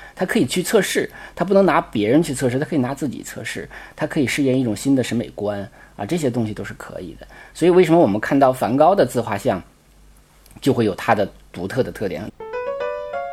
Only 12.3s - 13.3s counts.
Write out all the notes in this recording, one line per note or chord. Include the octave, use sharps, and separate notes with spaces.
A4
B4
C#5
B4 D5
C#5 F5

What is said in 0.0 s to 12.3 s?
他可以去测试，他不能拿别人去测试，他可以拿自己测试，他可以试验一种新的审美观。啊，这些东西都是可以的，所以为什么我们看到梵高的自画像，就会有他的独特的特点？